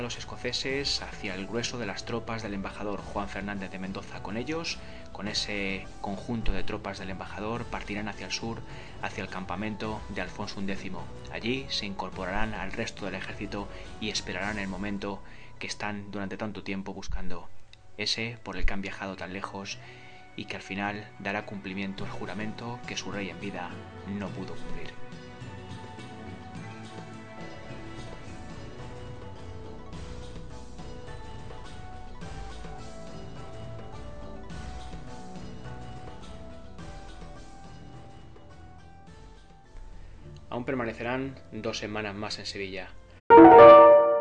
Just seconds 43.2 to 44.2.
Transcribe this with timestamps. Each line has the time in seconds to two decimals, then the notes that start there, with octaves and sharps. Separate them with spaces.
43.30 A#4
43.37 E4
43.44 F#5
43.51 A#4
43.58 D5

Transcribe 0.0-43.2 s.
los escoceses hacia el grueso de las tropas del embajador Juan Fernández de Mendoza. Con ellos, con ese conjunto de tropas del embajador, partirán hacia el sur, hacia el campamento de Alfonso X. Allí se incorporarán al resto del ejército y esperarán el momento que están durante tanto tiempo buscando, ese por el que han viajado tan lejos y que al final dará cumplimiento el juramento que su rey en vida no pudo cumplir. Aún permanecerán dos semanas más en Sevilla,